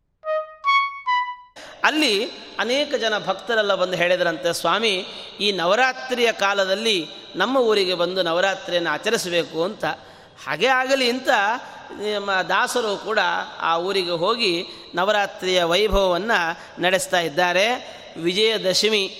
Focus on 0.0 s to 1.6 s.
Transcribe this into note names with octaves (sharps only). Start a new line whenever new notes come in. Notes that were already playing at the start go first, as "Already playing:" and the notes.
D#5
C#6
B5